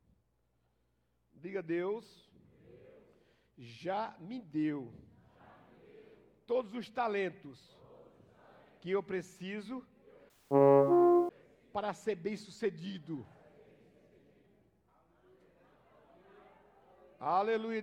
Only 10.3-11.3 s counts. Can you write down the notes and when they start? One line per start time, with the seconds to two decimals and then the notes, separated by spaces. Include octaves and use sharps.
10.52 C#3
10.89 F4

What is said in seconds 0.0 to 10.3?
Diga Deus, já me deu todos os talentos que eu preciso